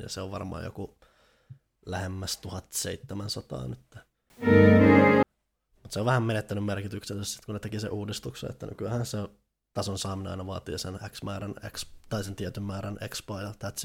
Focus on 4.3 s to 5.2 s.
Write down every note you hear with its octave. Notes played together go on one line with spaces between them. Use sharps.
D2 G2 B3 D#4 A4 A#4
C#4 D4 G#4 C5